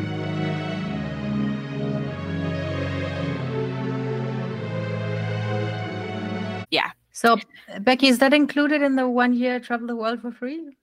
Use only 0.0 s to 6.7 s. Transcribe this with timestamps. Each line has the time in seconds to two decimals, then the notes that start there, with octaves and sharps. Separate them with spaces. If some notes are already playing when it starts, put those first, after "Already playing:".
Already playing: G#2 D#3 F#3 F#5
0.15 E5
0.76 D#2 C#3 G#3 D#5
1.99 F#2 C#3 E3 C#5
2.30 D#5
2.60 C5
3.21 C3 F#3 A3 A4
4.44 A2 E3 G#3 C5
5.06 F#5
5.66 G#2 F#3 A3
6.28 E5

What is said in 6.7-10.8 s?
Yeah, So, Becki, is that included in the one year travel the world for free?